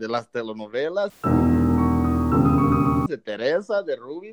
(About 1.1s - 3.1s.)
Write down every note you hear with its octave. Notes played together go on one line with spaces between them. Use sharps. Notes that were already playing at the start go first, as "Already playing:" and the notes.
E1 E2 D#3 E6
C#6
D#6
E1 D#2 C#3 E6
D#6
C#6
D#6
C#6